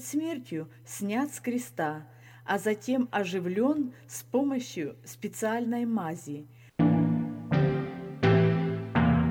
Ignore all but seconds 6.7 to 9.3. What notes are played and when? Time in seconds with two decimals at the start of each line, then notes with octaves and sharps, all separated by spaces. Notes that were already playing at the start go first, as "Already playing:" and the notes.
6.79 A2 E3 A#3 D4
7.51 D2 D3 F3 C4 G4
8.23 A2 E3 A3 C4 G4
8.95 E2 C3 E3 A#3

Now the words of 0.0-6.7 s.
смертью снят с креста, а затем оживлен с помощью специальной мази,